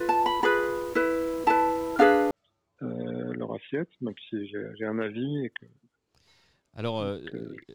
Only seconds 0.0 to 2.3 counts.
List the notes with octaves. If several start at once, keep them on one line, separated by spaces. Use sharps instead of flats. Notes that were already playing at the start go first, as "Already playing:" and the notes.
Already playing: F4 B4
A5
B5
F4 G#4 B4 B5
E4 B4
E4 B4 A5
D4 G#4 B4 F5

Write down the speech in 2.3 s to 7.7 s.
euh, leur assiette, même si j'ai un avis et que alors, euh, euh,